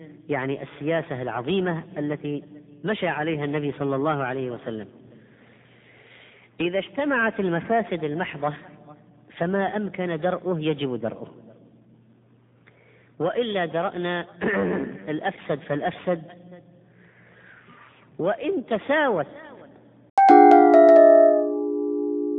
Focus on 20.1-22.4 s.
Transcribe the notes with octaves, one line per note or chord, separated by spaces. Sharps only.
G5
D4 F4 G#4 F#5
F5
E5
E5
D#5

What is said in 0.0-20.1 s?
يعني السياسة العظيمة التي مشى عليها النبي صلى الله عليه وسلم. إذا اجتمعت المفاسد المحضة فما أمكن درءه يجب درءه وإلا درأنا الأفسد فالأفسد. وإن تساوت